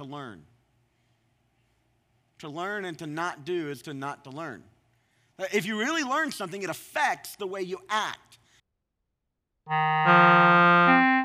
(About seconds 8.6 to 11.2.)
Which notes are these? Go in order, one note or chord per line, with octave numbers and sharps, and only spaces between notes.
D#3
F3
C4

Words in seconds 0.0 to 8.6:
learn. To learn and to not do is to not to learn. If you really learn something, it affects the way you act.